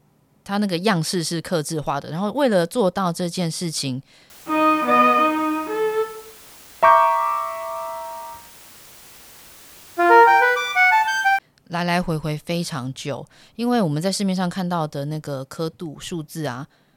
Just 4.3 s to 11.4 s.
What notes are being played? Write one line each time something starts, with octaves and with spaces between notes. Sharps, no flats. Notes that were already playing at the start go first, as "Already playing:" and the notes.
D#4 D#5
B3 D#5
D#4
A4
E5 A#5 C#6 D6 G6
F4
A#4
G5
B4
D6
F#5
A5
G6
G5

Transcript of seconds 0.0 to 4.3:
它那个样式是刻字化的，然后为了做到这件事情，